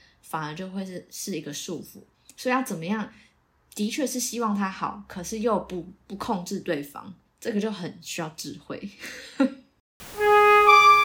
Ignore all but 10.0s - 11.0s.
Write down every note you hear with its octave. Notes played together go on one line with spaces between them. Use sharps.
G#4
D6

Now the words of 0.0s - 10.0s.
反而就会是是一个束缚。所以要怎么样，的确是希望他好，可是又不不控制对方，这个就很需要智慧。